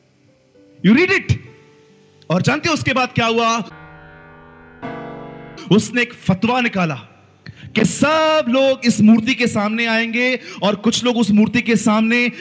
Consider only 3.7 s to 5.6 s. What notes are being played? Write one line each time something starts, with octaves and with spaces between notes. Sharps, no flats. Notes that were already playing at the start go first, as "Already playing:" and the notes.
Already playing: E2 D#3
C#2 C#3 E3 A#3 E4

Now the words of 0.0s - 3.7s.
यू रीड इट और जानते हो उसके बाद क्या हुआ?